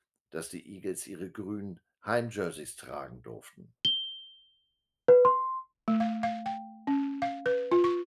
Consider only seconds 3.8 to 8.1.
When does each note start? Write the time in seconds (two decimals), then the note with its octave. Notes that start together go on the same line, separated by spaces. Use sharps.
3.85 G7
5.08 B4
5.25 C6
5.88 A3
6.00 F5
6.23 F5
6.46 G5
6.87 C#4
7.22 F5
7.46 B4
7.72 F4
7.84 C#6